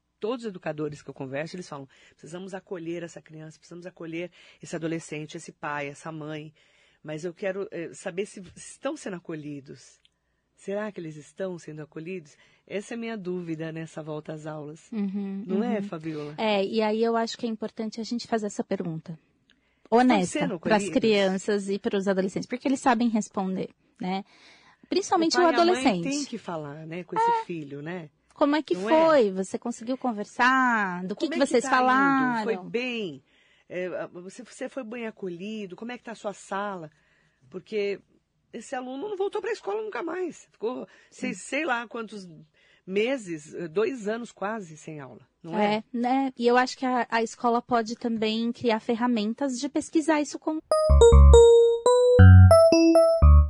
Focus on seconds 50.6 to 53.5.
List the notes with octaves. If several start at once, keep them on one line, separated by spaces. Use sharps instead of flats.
D#5
C#2
A#4
C#2
A#4
B4
F#2
E5
E4
E5
D2